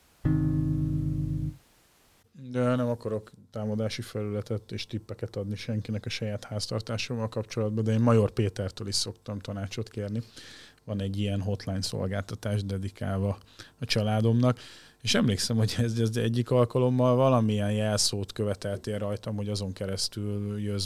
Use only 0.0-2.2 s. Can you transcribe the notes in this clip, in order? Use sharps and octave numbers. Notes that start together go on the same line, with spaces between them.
G1 C3 D#3